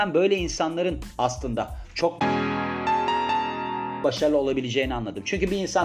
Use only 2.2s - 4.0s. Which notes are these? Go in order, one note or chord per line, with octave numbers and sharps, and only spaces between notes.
E2 B2 G#3 C#4 G#5
A5
A#5
A5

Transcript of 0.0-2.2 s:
ben böyle insanların aslında çok